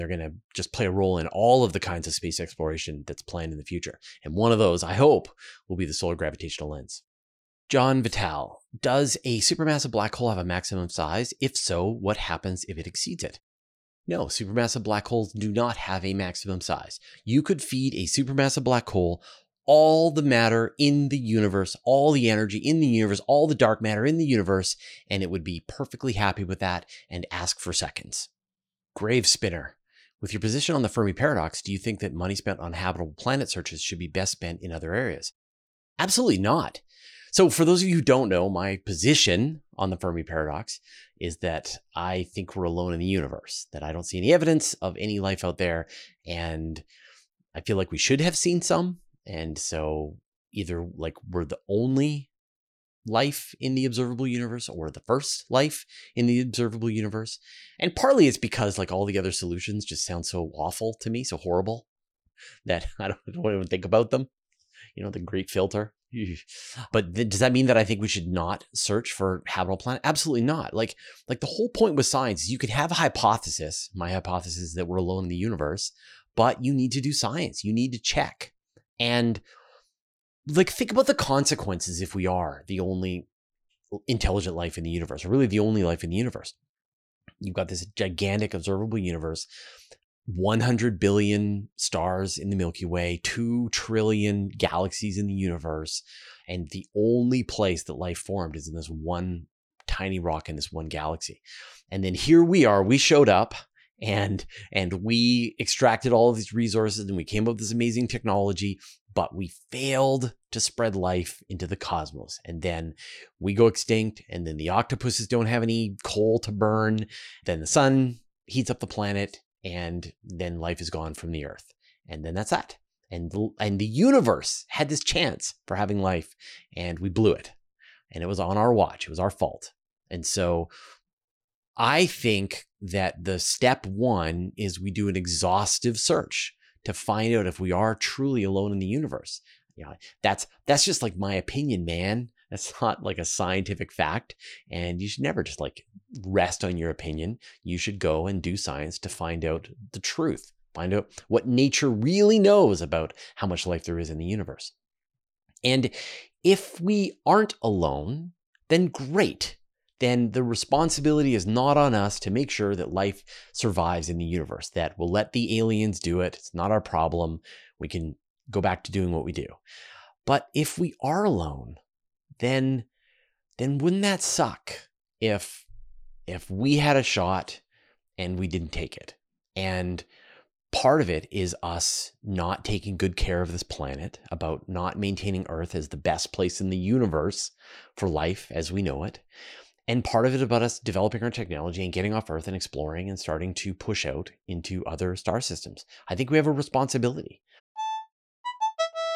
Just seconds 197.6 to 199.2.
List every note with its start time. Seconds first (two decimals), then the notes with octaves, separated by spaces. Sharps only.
197.78 A5
198.45 B5
198.62 A5
198.79 E5
198.96 E5